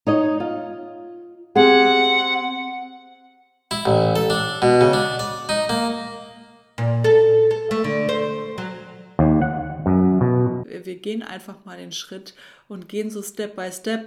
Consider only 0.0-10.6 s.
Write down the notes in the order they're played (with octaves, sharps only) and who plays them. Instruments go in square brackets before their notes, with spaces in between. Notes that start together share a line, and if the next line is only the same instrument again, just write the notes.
[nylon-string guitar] D#4 C#5 D#5
F4
[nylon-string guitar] C4 G4 G#4 [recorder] F#5
[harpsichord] E4
A1
A4
D4
B2
C#3
D4
D5
D#4
A#3
[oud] A#2
A4
A4
A3
D3
C5
F#3
[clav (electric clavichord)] D#2
F#5
F#2
B2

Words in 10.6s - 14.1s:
Wir, wir gehen einfach mal den Schritt und gehen so Step by Step.